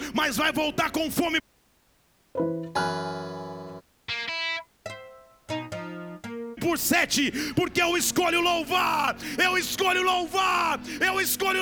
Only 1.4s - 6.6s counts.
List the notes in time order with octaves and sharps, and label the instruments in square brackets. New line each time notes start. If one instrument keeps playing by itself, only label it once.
[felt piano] E3 B4 C5
[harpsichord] F#2 E3 B4 [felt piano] G#5 F6 F#6
[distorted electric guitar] A#3
E4
[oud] C5 E5
B2 D#4
F3 D#4
A#3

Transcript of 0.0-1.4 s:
mas vai voltar com fome